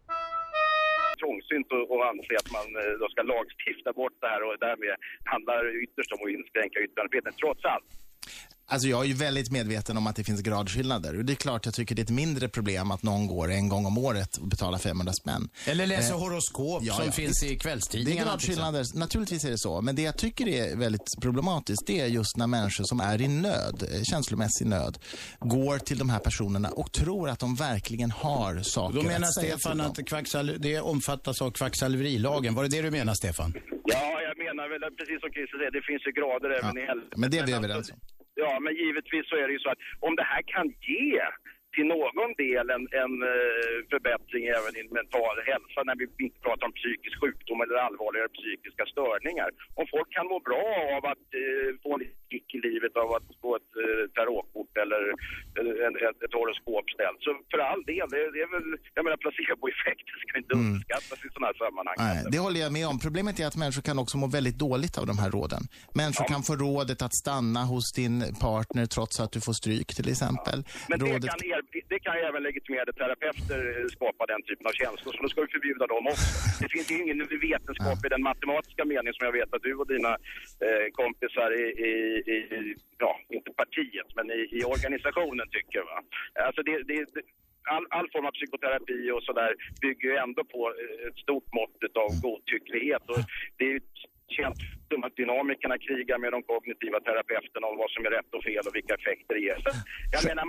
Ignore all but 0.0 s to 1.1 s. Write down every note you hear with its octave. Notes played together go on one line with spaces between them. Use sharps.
E5
D#5
E5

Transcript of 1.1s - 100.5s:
trångsynt att, att anse att man eh, då ska lagstifta bort det här och därmed handlar det ytterst om att inskränka yttrandefriheten, trots allt. Alltså jag är ju väldigt medveten om att det finns gradskillnader. Och det är klart jag tycker det är ett mindre problem att någon går en gång om året och betalar 500 spänn. Eller läser Eh, horoskop ja, som ja, finns visst. i Det är kvällstidningarna. gradskillnader, naturligtvis är det så. Men det jag tycker är väldigt problematiskt, det är just när människor som är i nöd, eh, känslomässig nöd, går till de här personerna och tror att de verkligen har saker Då menar att säga Stefan att kvacksal- det omfattas av kvacksalverilagen. Var det det du menar, Stefan? Ja, jag menar väl att precis som Christer säger, det finns ju grader även i helvetet. Men det är vi alltså, överens om. Ja, men givetvis så är det ju så att om det här kan ge till någon del en, en eh, förbättring även i mental hälsa när vi inte pratar om psykisk sjukdom eller allvarligare psykiska störningar. Om folk kan må bra av att eh, få en liten i livet av att få ett eh, tarotkort eller eh, en, ett, ett horoskop ställt. Så för all del, det, det är väl, jag menar placeboeffekten ska inte Mm. underskattas i sådana här sammanhang. Nej, det håller jag med om. Problemet är att människor kan också må väldigt dåligt av de här råden. Människor kan få rådet att stanna hos din partner trots att du får stryk till exempel. Men det rådet... kan, er, det kan även legitimerade terapeuter eh, skapa den typen av känslor, så då ska vi förbjuda dem också. Det finns ju ingen vetenskap i den matematiska mening som jag vet att du och dina eh, kompisar i, i, i, ja, inte partiet, men i, i organisationen tycker. Va? Alltså det, det, all, all form av psykoterapi och sådär bygger ju ändå på eh, ett stort mått av godtycklighet. Och det är känt faktum att dynamikerna krigar med de kognitiva terapeuterna om vad som är rätt och fel och vilka effekter det ger. Så jag menar,